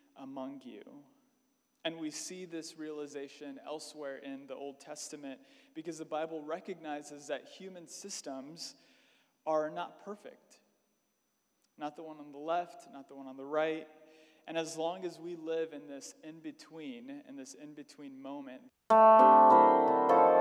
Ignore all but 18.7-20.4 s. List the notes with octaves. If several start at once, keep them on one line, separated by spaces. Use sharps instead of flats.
A3
C4 D4 G4
F#3 E4 A#4 C5
D3
D#3 F3 A4 C#5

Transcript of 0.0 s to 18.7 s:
among you. And we see this realization elsewhere in the Old Testament because the Bible recognizes that human systems are not perfect. Not the one on the left, not the one on the right. And as long as we live in this in between, in this in between moment,